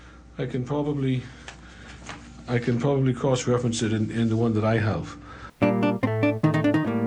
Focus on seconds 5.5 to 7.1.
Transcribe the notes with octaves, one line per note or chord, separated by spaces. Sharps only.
A#2 G3 A#3 D4
D4
A2 A3 C4
D4
A2 D#3 A3 D#4
D#3 D#4
D4
D#3 D#4
A2 G3 A#3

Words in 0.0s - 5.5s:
I can probably I can probably cross-reference it in, in the one that I have.